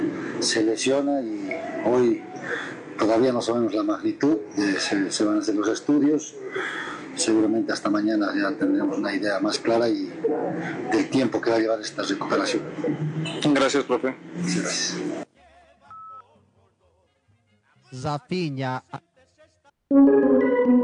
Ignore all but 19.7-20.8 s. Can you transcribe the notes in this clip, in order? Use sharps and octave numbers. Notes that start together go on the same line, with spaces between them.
C#4
G#4
C4
B4
B3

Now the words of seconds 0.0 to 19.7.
se lesiona y hoy todavía no sabemos la magnitud. eh, se, se van a hacer los estudios. Seguramente hasta mañana ya tendremos una idea más clara y del tiempo que va a llevar esta recuperación. Gracias, profe. Gracias. Zafiña